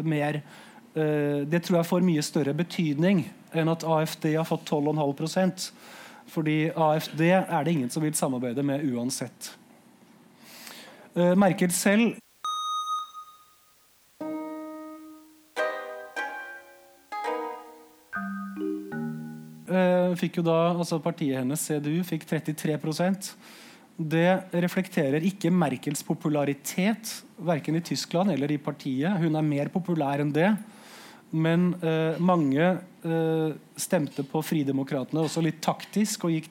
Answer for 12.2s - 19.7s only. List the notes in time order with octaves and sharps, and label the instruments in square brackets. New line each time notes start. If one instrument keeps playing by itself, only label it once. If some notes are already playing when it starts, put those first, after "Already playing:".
[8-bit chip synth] D#6
[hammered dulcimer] D#4
[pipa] B3 G4 C5 D#5
C#4 F4 G5
G#4
A#3 B3 D#4
[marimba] G3 D#6 F#6 G6
D#4 G4
D#3 A#3 F#6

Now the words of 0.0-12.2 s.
mer Det tror jeg får mye større betydning enn at AFD har fått 12,5% Fordi AFD er det ingen som vil samarbeide med uansett. Uh, Merkel selv